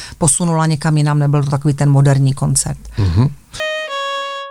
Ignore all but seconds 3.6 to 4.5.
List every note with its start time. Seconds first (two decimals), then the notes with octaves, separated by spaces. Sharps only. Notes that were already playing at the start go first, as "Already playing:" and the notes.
Already playing: D#5
3.89 C#5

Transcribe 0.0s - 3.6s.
posunula někam jinam, nebyl to takový ten moderní koncert. Mm-hmm.